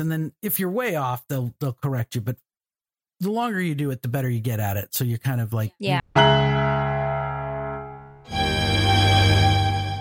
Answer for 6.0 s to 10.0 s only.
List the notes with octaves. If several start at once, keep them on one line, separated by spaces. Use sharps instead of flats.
C#2 G#4 E5 A#5 F#6 F#7
G1 D#2 G5 G#6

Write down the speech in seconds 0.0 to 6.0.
And then if you're way off, they'll they'll correct you. But the longer you do it, the better you get at it. So you're kind of like Yeah.